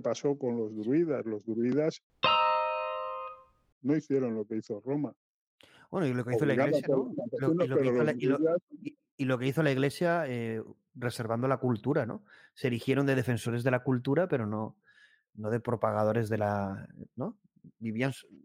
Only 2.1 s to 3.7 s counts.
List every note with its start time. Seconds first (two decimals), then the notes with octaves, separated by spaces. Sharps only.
2.24 C5 D#5 A#5 E6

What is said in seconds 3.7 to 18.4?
no hicieron lo que hizo Roma bueno, y lo que hizo la iglesia, ¿no? y, lo que hizo la iglesia eh, reservando la cultura, ¿no? Se erigieron de defensores de la cultura, pero no, no de propagadores de la. ¿no? Vivían